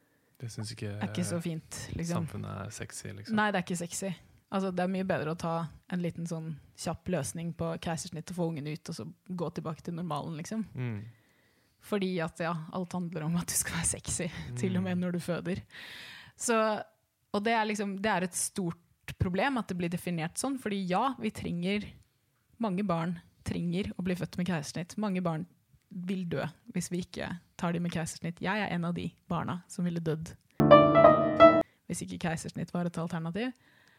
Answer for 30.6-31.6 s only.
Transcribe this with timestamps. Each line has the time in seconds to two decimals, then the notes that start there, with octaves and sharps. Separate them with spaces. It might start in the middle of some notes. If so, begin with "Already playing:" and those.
Already playing: D2 D3 F3 A3
30.71 D5
30.95 E5
31.04 D#5
31.40 E5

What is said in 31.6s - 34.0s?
hvis ikke keisersnitt var et alternativ.